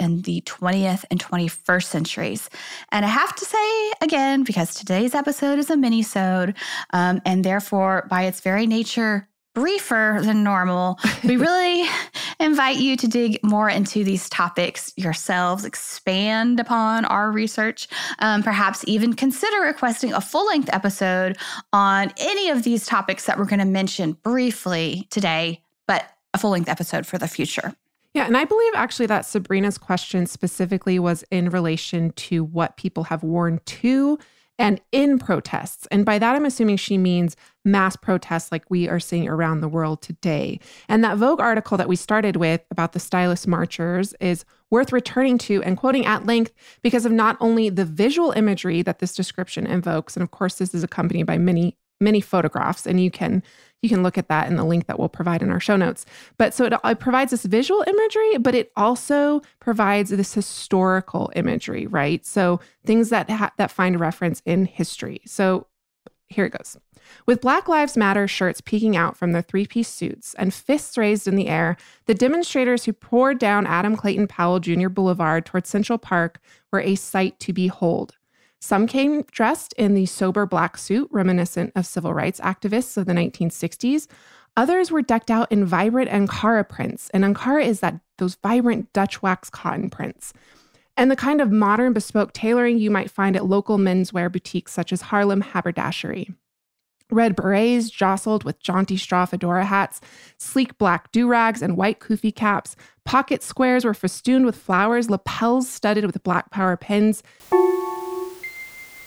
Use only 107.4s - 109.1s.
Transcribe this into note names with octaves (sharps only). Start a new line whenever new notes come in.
F4 F#4 A5 C#6
C7